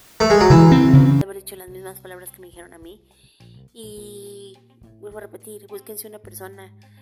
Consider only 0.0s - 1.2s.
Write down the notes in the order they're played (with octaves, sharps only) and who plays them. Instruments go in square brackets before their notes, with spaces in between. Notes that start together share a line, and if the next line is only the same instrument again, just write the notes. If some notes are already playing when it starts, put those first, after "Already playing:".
[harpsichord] A3
G#3
F#3
[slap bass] C#3 [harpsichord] E3
[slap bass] C4
C#3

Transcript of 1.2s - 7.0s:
haber dicho las mismas palabras que me dijeron a mí. Y vuelvo a repetir, búsquense una persona,